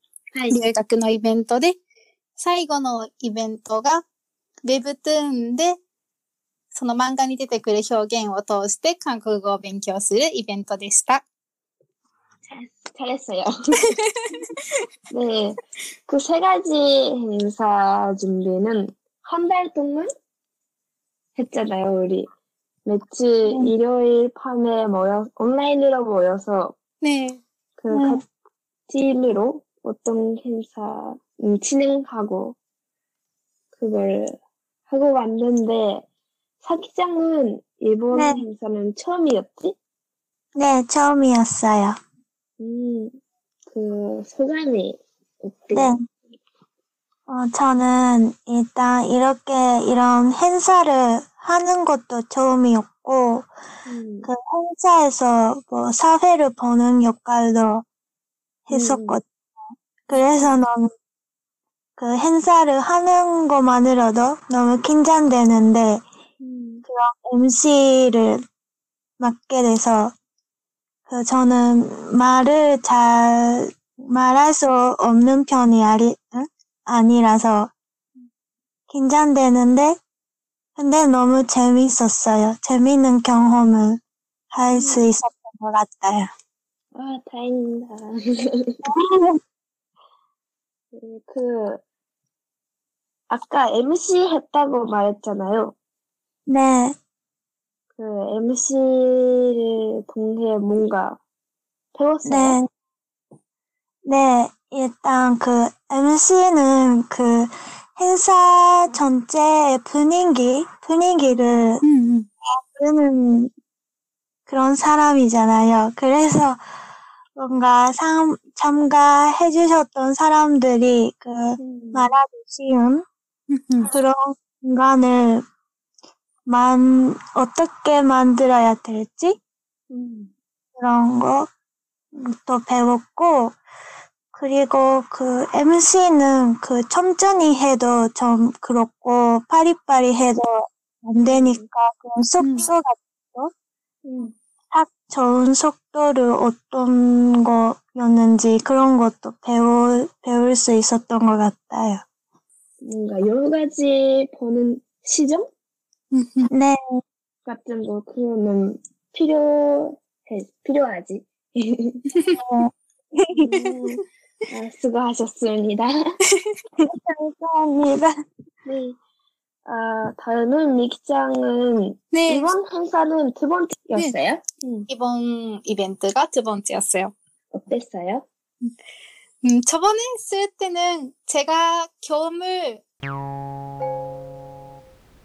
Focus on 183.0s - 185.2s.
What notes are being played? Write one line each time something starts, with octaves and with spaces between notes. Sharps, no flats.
C#3
C5 G#5